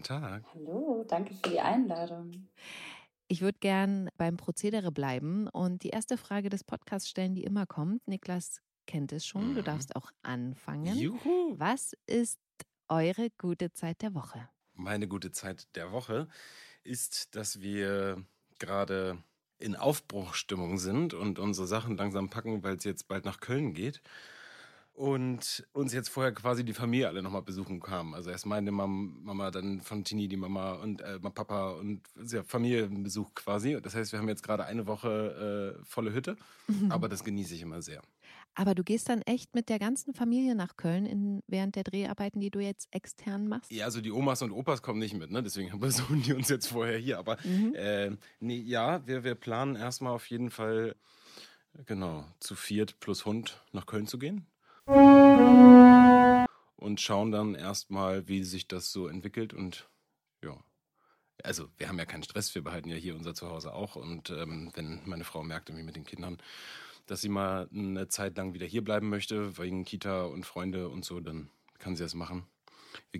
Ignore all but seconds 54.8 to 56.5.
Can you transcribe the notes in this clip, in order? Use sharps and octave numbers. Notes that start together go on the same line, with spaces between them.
C#4
B3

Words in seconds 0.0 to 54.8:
Tag. Hallo, danke für die Einladung. Ich würde gern beim Prozedere bleiben und die erste Frage des Podcasts stellen, die immer kommt. Niklas kennt es schon, du Mhm. darfst auch anfangen. Juhu. Was ist eure gute Zeit der Woche? Meine gute Zeit der Woche ist, dass wir gerade in Aufbruchstimmung sind und unsere Sachen langsam packen, weil es jetzt bald nach Köln geht. Und uns jetzt vorher quasi die Familie alle nochmal besuchen kamen. Also erst meine Mam Mama, dann von Tini die Mama und äh, Papa und ja, Familienbesuch quasi. Das heißt, wir haben jetzt gerade eine Woche äh, volle Hütte, aber das genieße ich immer sehr. Aber du gehst dann echt mit der ganzen Familie nach Köln in, während der Dreharbeiten, die du jetzt extern machst? Ja, also die Omas und Opas kommen nicht mit, ne? Deswegen besuchen die uns jetzt vorher hier. Aber Mhm. äh, nee, ja, wir, wir planen erstmal auf jeden Fall, genau, zu viert plus Hund nach Köln zu gehen